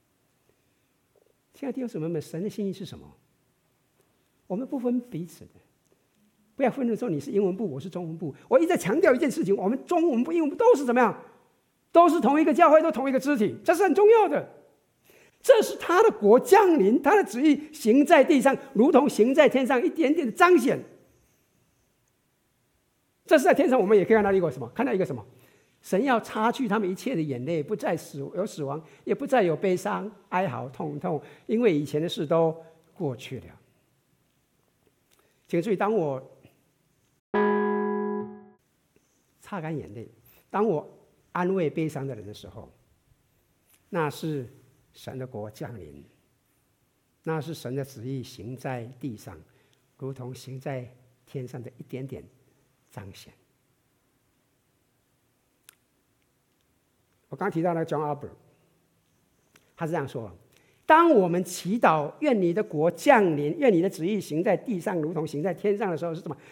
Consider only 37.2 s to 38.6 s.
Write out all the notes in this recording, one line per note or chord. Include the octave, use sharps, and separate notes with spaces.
G#3 F#4 G#4 B5 G#6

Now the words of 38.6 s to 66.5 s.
擦干眼泪，当我安慰悲伤的人的时候，那是神的国降临，那是神的旨意行在地上，如同行在天上的一点点彰显。我刚提到那个 John Albert，他是这样说：当我们祈祷愿你的国降临，愿你的旨意行在地上，如同行在天上的时候，是什么？